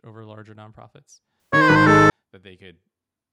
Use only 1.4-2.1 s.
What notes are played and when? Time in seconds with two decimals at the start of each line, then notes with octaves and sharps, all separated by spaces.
1.53 D#3 C#5
1.61 C5
1.68 G#1 B4
1.75 C5
1.87 G#3 A4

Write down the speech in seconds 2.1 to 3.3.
that they could